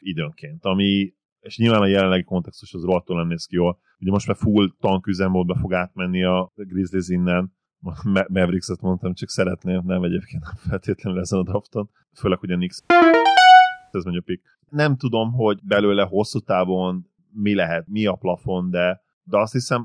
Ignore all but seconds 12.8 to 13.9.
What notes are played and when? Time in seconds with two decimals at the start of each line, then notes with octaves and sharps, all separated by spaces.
12.90 F4
13.02 E4
13.14 A#4
13.25 G5
13.37 F#5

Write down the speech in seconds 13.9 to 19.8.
ez megy a pick. Nem tudom, hogy belőle hosszú távon mi lehet, mi a plafon, de de azt hiszem